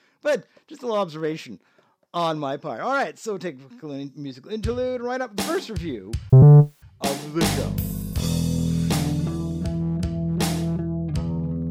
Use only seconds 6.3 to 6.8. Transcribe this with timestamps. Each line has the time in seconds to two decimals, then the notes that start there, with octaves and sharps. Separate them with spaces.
6.32 C3
6.42 D3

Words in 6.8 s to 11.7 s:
of the show.